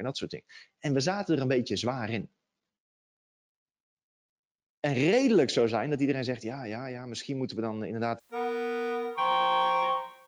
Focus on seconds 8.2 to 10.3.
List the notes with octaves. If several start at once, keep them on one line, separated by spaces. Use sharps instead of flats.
B3 A#4
C5 G5 A#5 C#6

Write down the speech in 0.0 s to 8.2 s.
Dat soort dingen. En we zaten er een beetje zwaar in. En redelijk zou zijn dat iedereen zegt, ja, ja, ja, misschien moeten we dan inderdaad